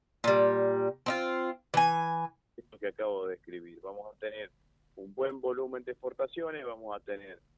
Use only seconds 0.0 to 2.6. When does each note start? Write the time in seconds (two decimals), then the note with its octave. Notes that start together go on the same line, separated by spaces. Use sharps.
0.24 A#2 G3
1.06 C4 D#4 F4
1.74 E3 G#5